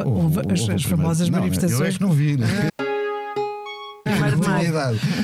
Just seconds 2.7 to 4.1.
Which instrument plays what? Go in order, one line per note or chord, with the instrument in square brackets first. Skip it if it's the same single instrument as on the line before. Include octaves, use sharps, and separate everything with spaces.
[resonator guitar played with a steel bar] C#4 [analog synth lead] G#4
[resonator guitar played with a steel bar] G#4
[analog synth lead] C#6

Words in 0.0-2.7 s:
as- famosas Não, manifestações. Eu é que não vi, né?